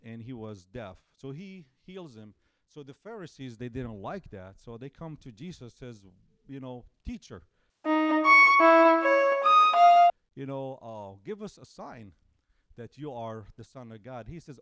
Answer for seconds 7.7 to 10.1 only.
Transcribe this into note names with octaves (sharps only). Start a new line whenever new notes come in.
D#4
C#6
E4
C#5
D#6
F5